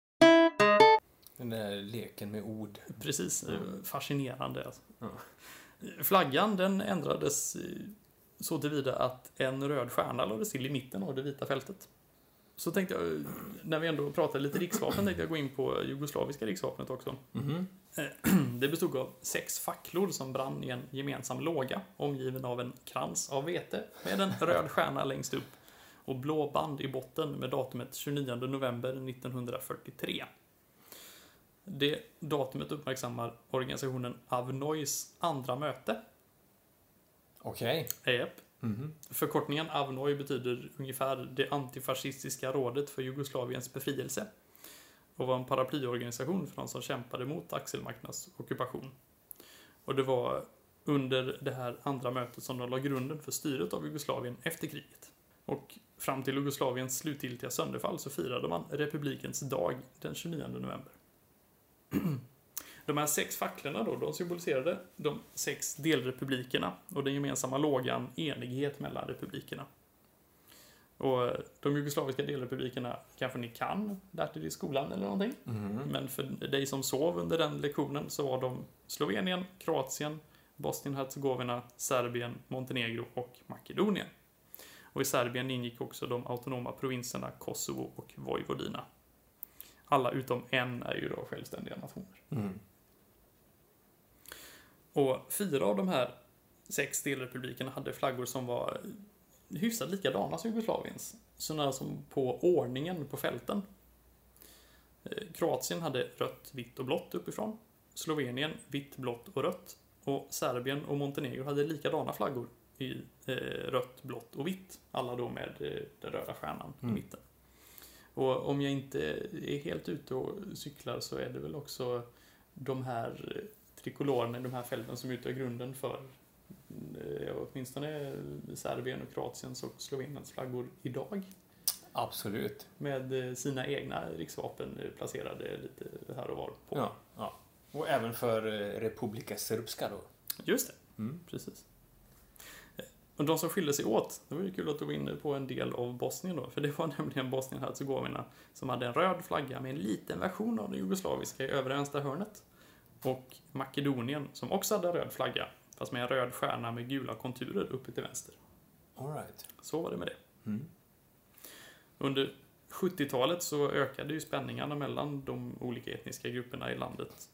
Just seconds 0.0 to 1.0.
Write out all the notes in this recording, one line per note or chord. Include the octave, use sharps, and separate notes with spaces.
E4
G#3
A4